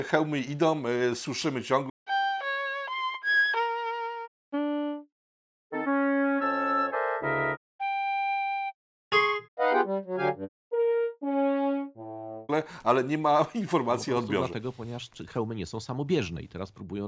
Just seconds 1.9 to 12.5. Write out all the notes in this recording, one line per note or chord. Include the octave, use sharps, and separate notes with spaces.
G5
C#5
C6
G#6
A#4
D4
D#3 C4 D#4 A4
C#4
F2 C#4 C#5 A5 E6
A4 A#4 C5 D5 E5 G#5
D2 C#3 E4 A#4 D#5 E5
G5
G#4 C6 C#6
D#4 B4 D#5 F5 F#5
B3 F4 G4 G#4 F#5 G5
G3
F#3
D3 F#3 G4 F5 G#5
G2
A#4
C#4
A2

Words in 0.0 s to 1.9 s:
hełmy idą, y, słyszymy ciągle,